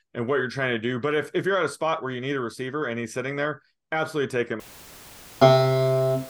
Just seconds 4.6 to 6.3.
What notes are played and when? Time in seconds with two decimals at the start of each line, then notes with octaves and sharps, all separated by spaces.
5.42 C3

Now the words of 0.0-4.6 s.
and what you're trying to do. But if if you're at a spot where you need a receiver and he's sitting there, absolutely take him.